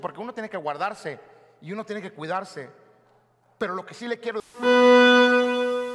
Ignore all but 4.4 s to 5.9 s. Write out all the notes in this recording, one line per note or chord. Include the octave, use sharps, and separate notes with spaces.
B3 B4